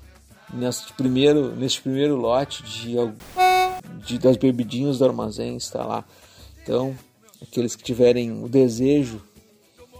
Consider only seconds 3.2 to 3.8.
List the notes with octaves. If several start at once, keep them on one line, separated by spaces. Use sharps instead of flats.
F#4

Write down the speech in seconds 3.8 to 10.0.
de das bebidinhas do armazém está lá. Então, aqueles que tiverem o desejo